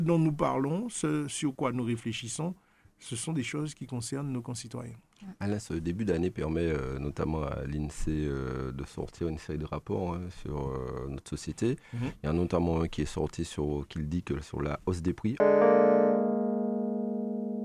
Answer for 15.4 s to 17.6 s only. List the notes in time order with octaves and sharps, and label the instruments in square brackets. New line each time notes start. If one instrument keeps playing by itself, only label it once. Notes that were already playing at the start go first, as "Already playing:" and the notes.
Already playing: [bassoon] D3 [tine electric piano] G#3
[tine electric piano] A#3